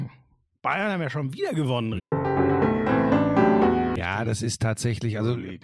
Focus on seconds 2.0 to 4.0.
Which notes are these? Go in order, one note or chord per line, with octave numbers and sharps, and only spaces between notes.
F#1 A4
G4
F#2 D3 F#3 G4
F#4
B1 A3
A2 E3 C4
A1 D4
A2 F#3 G4
E2 F#4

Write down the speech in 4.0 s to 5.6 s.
Ja, Richtung das ist tatsächlich, also, ne?